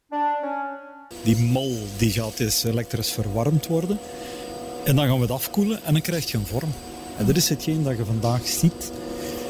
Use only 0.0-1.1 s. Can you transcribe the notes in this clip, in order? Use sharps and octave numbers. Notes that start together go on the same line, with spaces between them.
D4
C#4